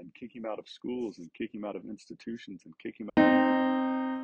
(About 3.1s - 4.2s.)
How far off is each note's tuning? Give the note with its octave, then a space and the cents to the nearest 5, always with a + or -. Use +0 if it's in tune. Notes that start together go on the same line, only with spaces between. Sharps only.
C4 +0 D#4 -20